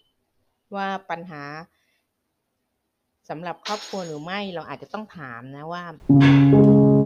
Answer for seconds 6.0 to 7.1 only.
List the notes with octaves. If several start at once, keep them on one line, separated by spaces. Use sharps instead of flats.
C#3
G#3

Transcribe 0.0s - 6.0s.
ว่าปัญหาสำหรับครอบครัวหรือไม่เราอาจจะต้องถามนะว่า